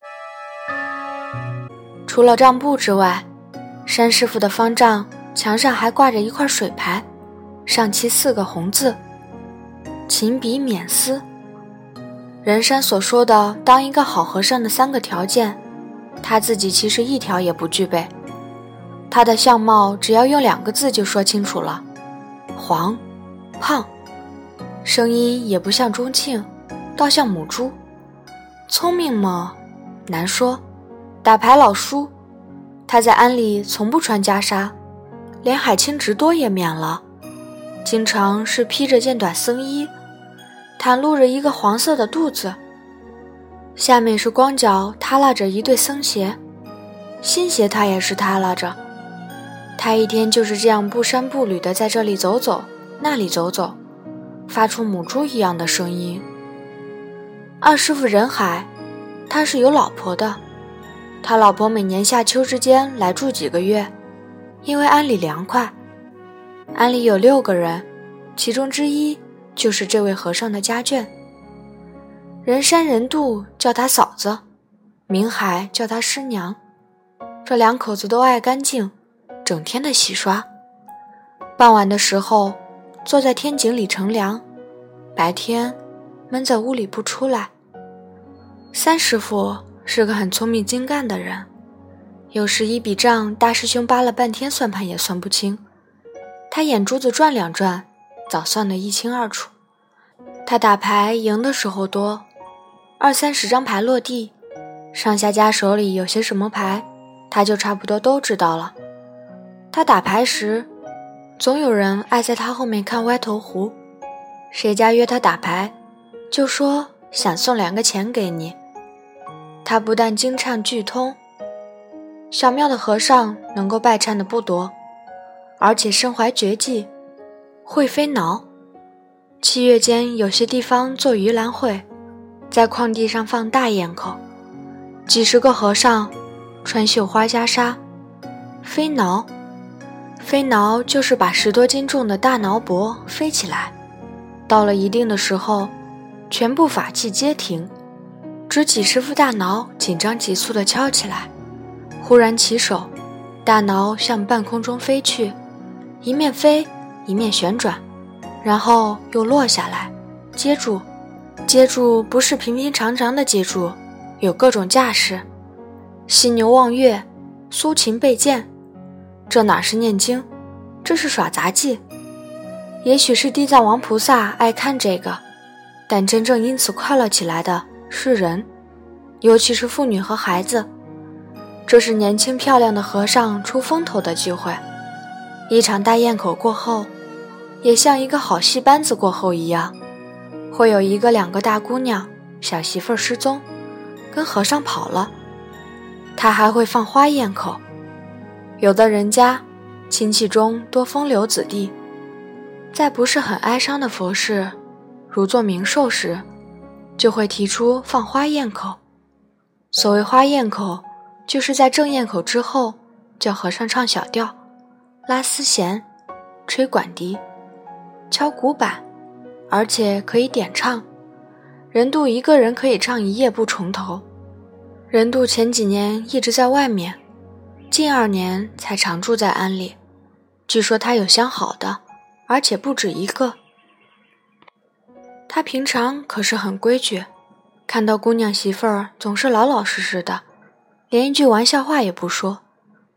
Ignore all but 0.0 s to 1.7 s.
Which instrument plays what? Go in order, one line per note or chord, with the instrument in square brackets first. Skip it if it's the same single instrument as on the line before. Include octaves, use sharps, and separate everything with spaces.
[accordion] D5 E5 G#5
[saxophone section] C#4 [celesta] D#6 A6
[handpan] B2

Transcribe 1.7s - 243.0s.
除了账簿之外，山师傅的方丈墙上还挂着一块水牌，上漆四个红字：“勤笔免丝。”人山所说的当一个好和尚的三个条件，他自己其实一条也不具备。他的相貌只要用两个字就说清楚了：黄、胖。声音也不像钟庆，倒像母猪。聪明吗？难说。打牌老输。他在庵里从不穿袈裟，连海清直多也免了，经常是披着件短僧衣，袒露着一个黄色的肚子，下面是光脚耷拉着一对僧鞋，新鞋他也是耷拉着。他一天就是这样不衫不履的在这里走走，那里走走，发出母猪一样的声音。二师傅任海，他是有老婆的。他老婆每年夏秋之间来住几个月，因为庵里凉快。庵里有六个人，其中之一就是这位和尚的家眷。人山人渡叫他嫂子，明海叫他师娘。这两口子都爱干净，整天的洗刷。傍晚的时候，坐在天井里乘凉，白天闷在屋里不出来。三师傅。是个很聪明精干的人，有时一笔账大师兄扒了半天算盘也算不清，他眼珠子转两转，早算得一清二楚。他打牌赢的时候多，二三十张牌落地，上下家手里有些什么牌，他就差不多都知道了。他打牌时，总有人爱在他后面看歪头胡，谁家约他打牌，就说想送两个钱给你。他不但经唱俱通，小庙的和尚能够拜忏的不多，而且身怀绝技，会飞挠。七月间有些地方做盂兰会，在旷地上放大雁口，几十个和尚穿绣花袈裟，飞挠。飞挠就是把十多斤重的大挠钵飞起来，到了一定的时候，全部法器皆停。只几十副大挠紧张急促地敲起来，忽然起手，大挠向半空中飞去，一面飞一面旋转，然后又落下来，接住，接住不是平平常常的接住，有各种架势，犀牛望月，苏秦背剑，这哪是念经，这是耍杂技。也许是地藏王菩萨爱看这个，但真正因此快乐起来的。是人，尤其是妇女和孩子。这是年轻漂亮的和尚出风头的机会。一场大宴口过后，也像一个好戏班子过后一样，会有一个两个大姑娘、小媳妇失踪，跟和尚跑了。他还会放花宴口。有的人家亲戚中多风流子弟，在不是很哀伤的佛事，如做冥寿时。就会提出放花宴口。所谓花宴口，就是在正宴口之后，叫和尚唱小调，拉丝弦，吹管笛，敲鼓板，而且可以点唱。任度一个人可以唱一夜不重头。任度前几年一直在外面，近二年才常住在庵里。据说他有相好的，而且不止一个。他平常可是很规矩，看到姑娘媳妇儿总是老老实实的，连一句玩笑话也不说，